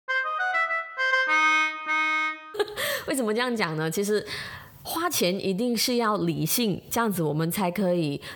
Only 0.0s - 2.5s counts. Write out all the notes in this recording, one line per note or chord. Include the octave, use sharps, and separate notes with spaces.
C5
D#5
F#5
E5
E5
C5
C5
D#4
D#4